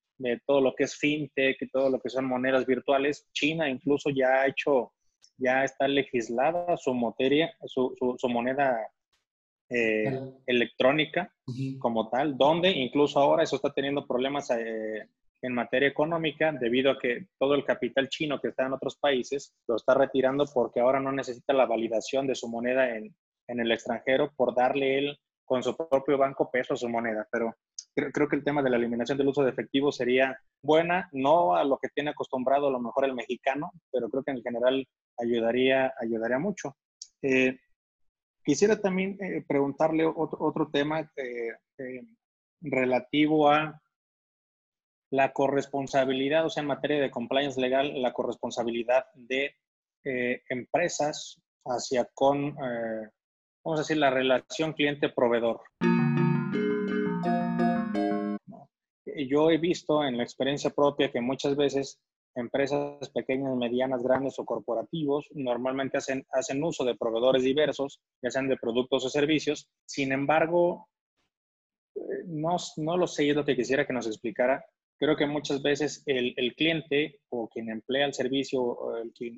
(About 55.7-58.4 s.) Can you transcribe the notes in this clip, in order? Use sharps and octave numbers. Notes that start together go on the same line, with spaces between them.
F3 A#3 F4
D3
F3 A#3 F4
G3
A#3 D4 G#4
G3
A#3 D4 G#4
F3
A#3 F4 C5 F5
F3
A#3 F4 C5 F5
G#3
D#4 G#4 D5 F5
G#3